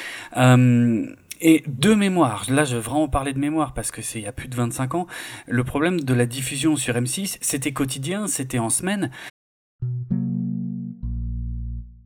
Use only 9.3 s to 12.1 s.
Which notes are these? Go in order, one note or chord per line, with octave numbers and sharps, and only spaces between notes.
B2
C3 F#3 A#3
A#1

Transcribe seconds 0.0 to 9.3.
Euh, et de mémoire, là je vais vraiment parler de mémoire parce que c'est il y a plus de 25 ans, le problème de la diffusion sur M6, c'était quotidien, c'était en semaine,